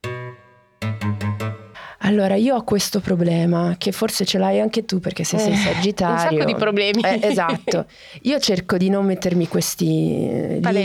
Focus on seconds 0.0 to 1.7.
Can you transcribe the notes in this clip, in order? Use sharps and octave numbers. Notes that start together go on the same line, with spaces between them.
B2
A2
G#2
G#2
A2